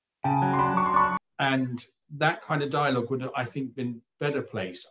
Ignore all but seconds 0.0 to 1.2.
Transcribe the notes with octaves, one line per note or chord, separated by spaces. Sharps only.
C#3 G5 A5
F#3
C6
D4 A5 B5
F#3 C#6
C6
D4 B5 C#6